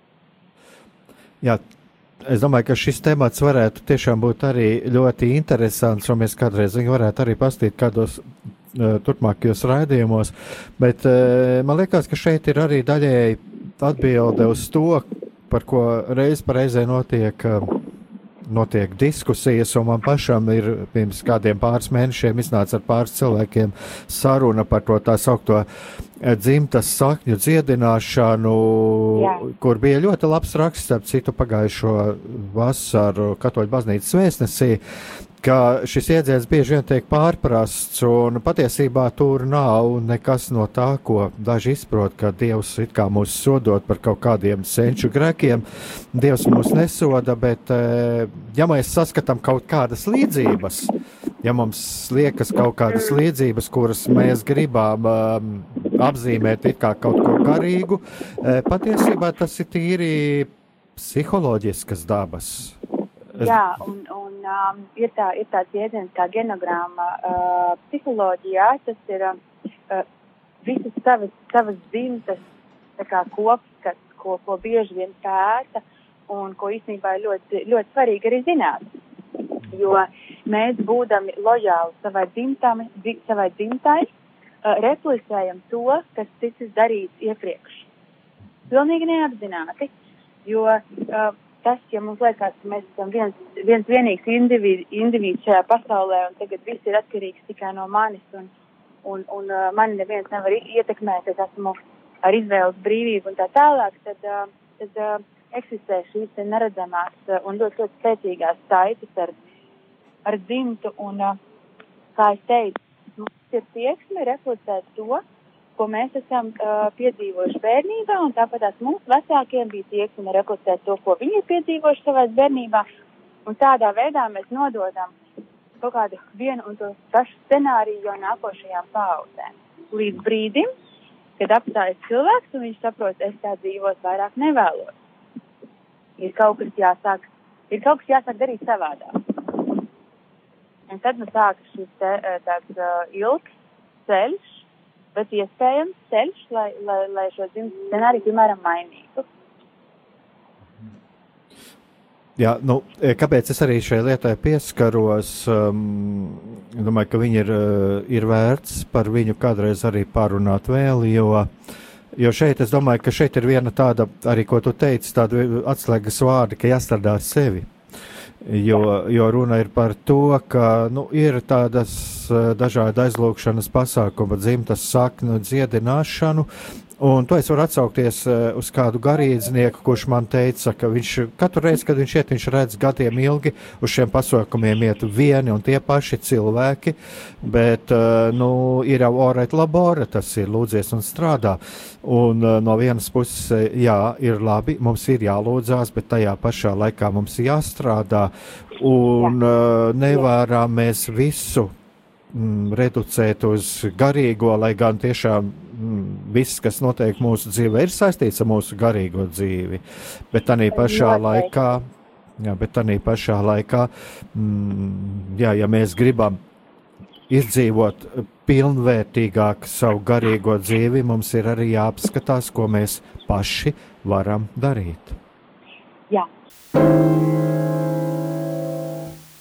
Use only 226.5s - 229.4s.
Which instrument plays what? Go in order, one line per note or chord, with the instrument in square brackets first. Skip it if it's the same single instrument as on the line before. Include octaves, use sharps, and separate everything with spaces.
[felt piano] D#3 G#3 C#4 E4 C5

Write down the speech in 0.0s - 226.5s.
Jā, Es domāju, ka šis temats varētu tiešām būt arī ļoti interesants, un mēs kādreiz viņu varētu arī pastīt kādos uh, turpmākajos raidījumos. Bet uh, man liekas, ka šeit ir arī daļēji atbilde uz to, par ko reiz pa reizē notiek. Uh, notiek diskusijas, un man pašam ir pirms kādiem pāris mēnešiem iznāca ar pāris cilvēkiem saruna par to tā saukto dzimtas sakņu dziedināšanu, Jā. kur bija ļoti labs raksts, ap citu pagājušo vasaru Katoļu baznīcas vēstnesī, ka šis iedziens bieži vien tiek pārprasts, un patiesībā tur nav nekas no tā, ko daži izprot, ka Dievs it kā mūs sodot par kaut kādiem senču grēkiem. Dievs mūs nesoda, bet eh, ja mēs saskatām kaut kādas līdzības, ja mums liekas kaut kādas līdzības, kuras mēs gribam um, apzīmēt kā kaut ko garīgu, e, patiesībā tas ir tīri psiholoģiskas dabas. Jā, un, un um, ir, tā, ir tāds jēdziens kā genogramma uh, psiholoģijā, tas ir uh, visas savas, savas dzimtas kopskats, ko, ko bieži vien pēta un ko īstenībā ir ļoti, ļoti svarīgi arī zināt. Jo mēs, būdami lojāli savai, dzimtam, savai dzimtai, uh, replicējam to, kas ticis darīts iepriekš. Pilnīgi neapzināti, jo uh, tas, ja mums liekas, ka mēs esam viens, viens vienīgs individs individ šajā pasaulē un tagad viss ir atkarīgs tikai no manis un, un, un uh, mani neviens nevar ietekmēt, es esmu ar izvēles brīvību un tā tālāk, tad, uh, tad uh, eksistē šīs neredzamās uh, un ļoti, ļoti spēcīgās saites ar, ar dzimtu un, uh, kā es teicu, mums ir tieksme reflektēt to, ko mēs esam uh, piedzīvojuši bērnībā, un tāpat tās mūsu vecākiem bija tieksme reflektēt to, ko viņi ir piedzīvojuši savā bērnībā, un tādā veidā mēs nododam kaut kādu vienu un to pašu scenāriju jau nākošajām paudzēm. Līdz brīdim, kad apstājas cilvēks un viņš saprot, es tā dzīvot vairāk nevēlos. Ir kaut kas jāsāk, ir kaut kas jāsāk darīt savādāk. Un tad nu sākas šis te, tāds uh, ilgs ceļš, bet iespējams ceļš, lai, lai, lai šo dzimtas scenāriju, piemēram, mainītu. Jā, nu, kāpēc es arī šai lietai pieskaros? Um, domāju, ka viņi ir, ir vērts par viņu kādreiz arī pārunāt vēl, jo, jo šeit es domāju, ka šeit ir viena tāda, arī ko tu teici, tāda atslēgas vārdi, ka jāstrādā sevi. Jo, jo runa ir par to, ka nu, ir tādas uh, dažādas aizlūgšanas pasākuma, dzimtas saknu dziedināšanu, Un to es varu atsaukties uh, uz kādu garīdznieku, kurš man teica, ka viņš katru reizi, kad viņš iet, viņš redz gadiem ilgi uz šiem pasaukumiem iet vieni un tie paši cilvēki, bet, uh, nu, ir jau orēt labora, tas ir lūdzies un strādā. Un uh, no vienas puses, jā, ir labi, mums ir jālūdzās, bet tajā pašā laikā mums jāstrādā un nevaram mēs visu mm, reducēt uz garīgo, lai gan tiešām viss, kas notiek mūsu dzīvē, ir saistīts ar mūsu garīgo dzīvi. Bet tā pašā laikā, jā, bet tā pašā laikā, mm, jā, ja mēs gribam izdzīvot pilnvērtīgāk savu garīgo dzīvi, mums ir arī jāapskatās, ko mēs paši varam darīt. Jā,